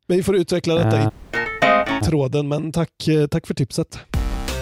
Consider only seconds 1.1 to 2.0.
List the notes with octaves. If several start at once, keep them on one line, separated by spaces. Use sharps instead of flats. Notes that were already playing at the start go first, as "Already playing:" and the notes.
A#2 A#4 A5
A4
G#3 A3 C4 C5 D#5 F5
A2 C#4 A#5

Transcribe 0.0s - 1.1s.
Vi får utveckla detta Eh.